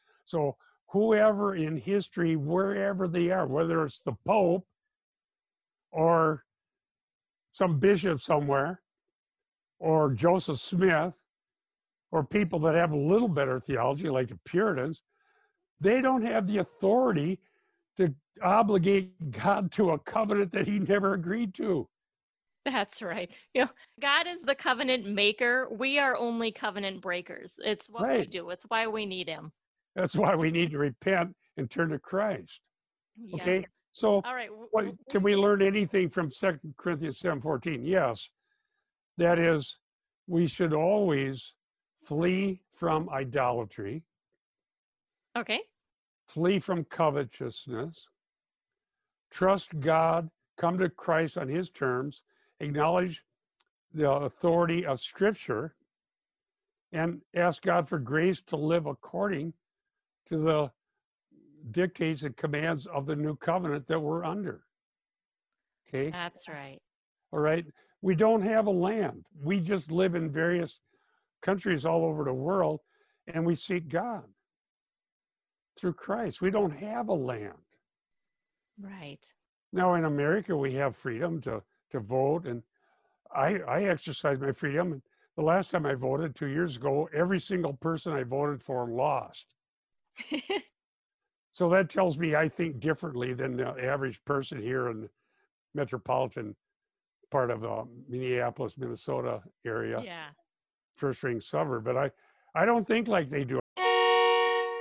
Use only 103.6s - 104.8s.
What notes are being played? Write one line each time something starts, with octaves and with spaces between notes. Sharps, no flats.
F#4 A#4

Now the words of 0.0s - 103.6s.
So, whoever in history, wherever they are, whether it's the Pope or some bishop somewhere, or Joseph Smith, or people that have a little better theology, like the Puritans, they don't have the authority to obligate God to a covenant that he never agreed to. That's right. You know, God is the covenant maker. We are only covenant breakers. It's what we do. It's why we need him. That's why we need to repent and turn to Christ. Yeah. Okay. So All right. what, can we learn anything from Second Corinthians seven fourteen? Yes. That is, we should always flee from idolatry, Okay. flee from covetousness, trust God, come to Christ on his terms, acknowledge the authority of Scripture, and ask God for grace to live according to the dictates and commands of the new covenant that we're under. Okay. That's right. All right. We don't have a land. We just live in various countries all over the world and we seek God through Christ. We don't have a land. Right. Now in America we have freedom to to vote and I I exercise my freedom. The last time I voted 2 years ago, every single person I voted for lost. So that tells me I think differently than the average person here in the metropolitan part of uh, Minneapolis, Minnesota area. yeah. First ring suburb, but I, I don't think like they do.